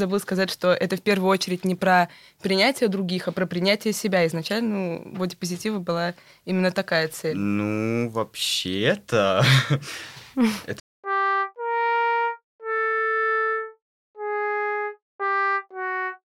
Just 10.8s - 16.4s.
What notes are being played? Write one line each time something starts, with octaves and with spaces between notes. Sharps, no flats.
G4
A#4
A4
G#4
G4
F#4